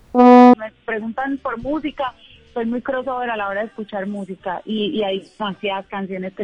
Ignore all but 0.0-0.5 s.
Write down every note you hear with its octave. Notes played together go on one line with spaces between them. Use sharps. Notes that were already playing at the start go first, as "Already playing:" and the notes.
B3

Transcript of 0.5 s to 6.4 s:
me preguntan por música, soy muy crossover a la hora de escuchar música y, y hay demasiadas canciones que